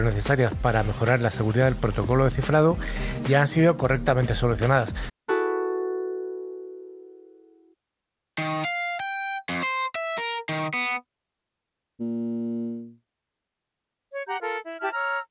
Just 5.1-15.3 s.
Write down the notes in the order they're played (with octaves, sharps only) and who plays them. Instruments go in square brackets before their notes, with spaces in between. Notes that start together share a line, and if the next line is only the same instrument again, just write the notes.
[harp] E4 F#4 G#4 A4 B4
[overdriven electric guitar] D#3
F5
G5
F2
C5
E5
A#4
D#3
B3
[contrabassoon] A#2
[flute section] C#5
G4 F#5 A#5 G6
F4 A4 A#4
E4
E4 G4 A5 F6
C#5 A#5 E6 F6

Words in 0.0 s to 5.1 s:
necesarias para mejorar la seguridad del protocolo de cifrado, ya han sido correctamente solucionadas.